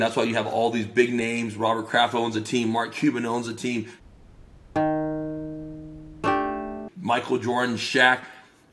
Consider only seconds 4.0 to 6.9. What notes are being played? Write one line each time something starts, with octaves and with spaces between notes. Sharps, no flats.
D#3
A3 D4 G4